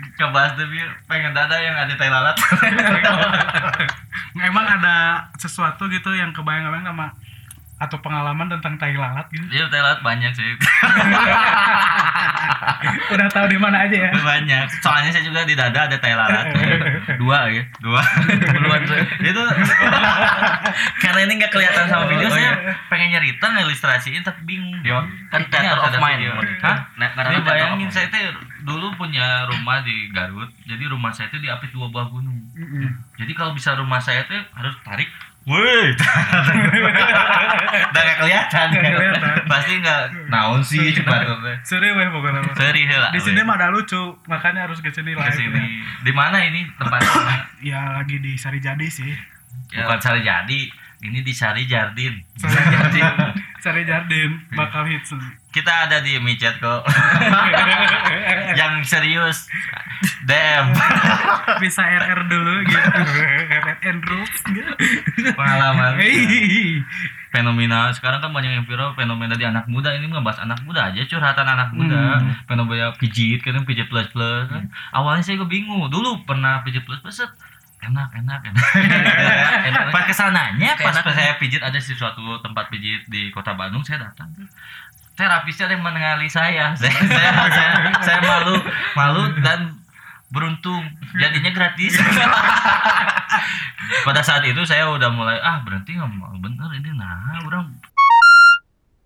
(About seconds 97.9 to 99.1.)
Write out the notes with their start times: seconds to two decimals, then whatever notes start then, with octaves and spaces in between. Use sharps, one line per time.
97.98 C#6
98.10 A#5
98.22 F6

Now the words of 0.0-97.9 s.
coba tapi pengen dada yang ada tai lalat Emang ada sesuatu gitu yang kebayang-kebayang sama atau pengalaman tentang tai lalat gitu. Iya tai lalat banyak sih Udah tahu di mana aja ya. banyak soalnya saya juga di dada ada tai lalat dua ya dua duluan tuh. itu karena ini nggak kelihatan sama video Oh, saya iya. pengen nyerita ngilustrasiin tapi bingung kan Ini theater of ada mind video. Hah? Nah, Karena bayangin saya teh dulu punya rumah di Garut. Jadi rumah saya itu diapit dua buah gunung. Jadi kalau bisa rumah saya tuh harus tarik. Woi, udah gak kelihatan. Kelihatan. Pasti nggak naon sih cepat teh. Seri weh pokoknya. Seri heula. Di sini mah ada lucu, makanya harus ke sini ke live. sini. Di mana ini tempatnya? Ya lagi di Sarijadi sih. Bukan Sari Jadi, ini di Sari Jardin. Sarijadi. Sari Jardin bakal hits. Kita ada di micet kok. Yang serius DM Bisa RR dulu gitu. RR and rules gitu. pengalaman. Hei. fenomena sekarang kan banyak yang viral fenomena di anak muda ini ngebahas anak muda aja curhatan anak muda Hmm. fenomena pijit kan pijit plus plus kan. awalnya saya juga bingung dulu pernah pijit plus plus set. enak enak enak, enak. pas ke sananya pas, pas saya pijit ada di suatu tempat pijit di kota Bandung saya datang terapisnya yang mengenali saya. Saya, saya, saya, saya malu malu dan beruntung. Jadinya gratis. Pada saat itu saya udah mulai ah berhenti nggak mau bener ini nah orang